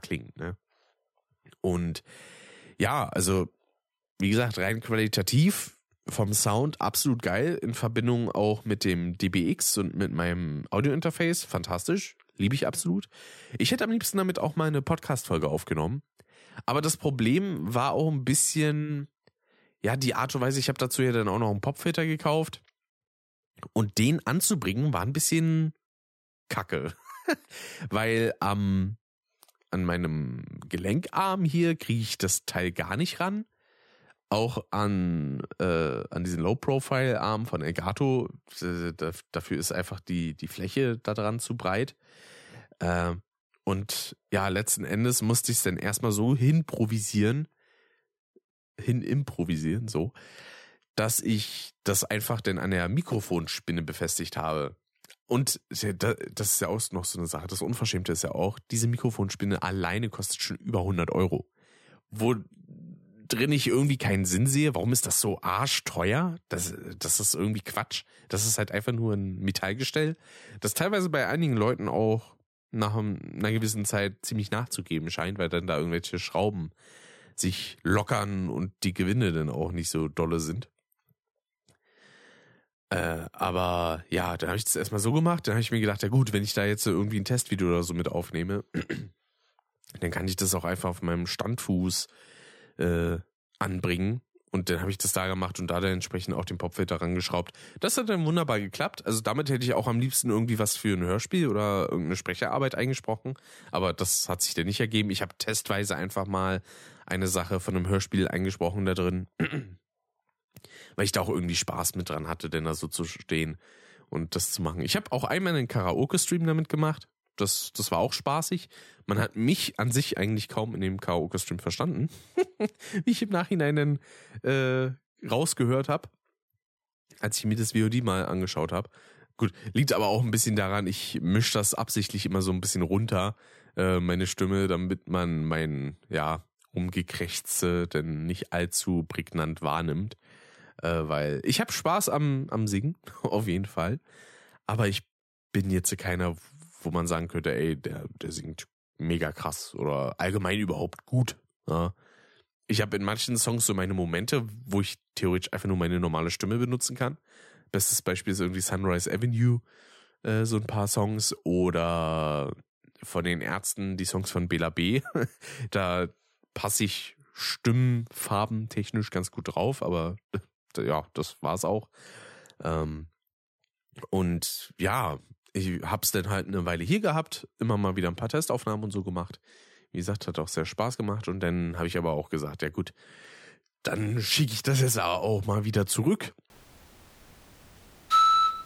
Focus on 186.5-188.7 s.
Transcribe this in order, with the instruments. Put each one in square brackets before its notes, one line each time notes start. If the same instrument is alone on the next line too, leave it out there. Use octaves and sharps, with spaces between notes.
[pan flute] E6